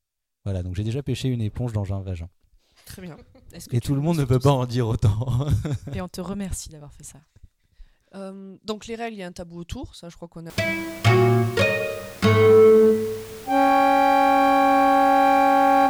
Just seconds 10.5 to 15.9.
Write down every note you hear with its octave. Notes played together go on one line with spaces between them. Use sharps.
E4
A#2 F#4
A#4 C#5 D#5
G#2 A3
C#4 G5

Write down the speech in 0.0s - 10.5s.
Voilà, donc j'ai déjà pêché une éponge dans un vagin. Très bien. Est-ce que Et tout le monde ne peut pas en dire autant. Et on te remercie d'avoir fait ça. Euh, donc les règles, il y a un tabou autour, ça je crois qu'on est